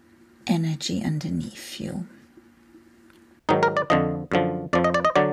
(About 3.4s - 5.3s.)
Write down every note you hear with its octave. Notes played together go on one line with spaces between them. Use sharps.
G#2 D#3 F#3 D#4
A#4
D5
F2 D3 F3 D#5
F#2 D3 F3
F2 F3 D5
D#5
D5
D#5
D3 F#3 D5